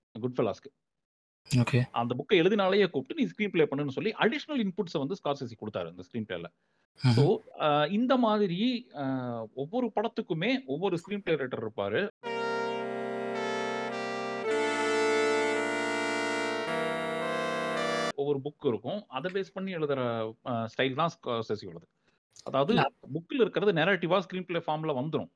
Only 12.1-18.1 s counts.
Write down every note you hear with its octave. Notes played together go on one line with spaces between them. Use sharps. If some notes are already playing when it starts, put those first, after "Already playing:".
C3 G3 A#3 A#4
A4
G4
A#2 A3 D4 A4
A#4
G2 E3 A#3
C5
D5